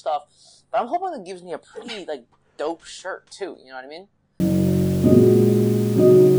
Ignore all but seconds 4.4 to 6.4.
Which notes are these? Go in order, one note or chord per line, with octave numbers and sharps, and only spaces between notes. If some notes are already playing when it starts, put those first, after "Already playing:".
Already playing: F#1 F#2 F#3 C#4
A#2 G#3 C#4 F#4 D#5
C#3 F#3 D#4 F#4 D#5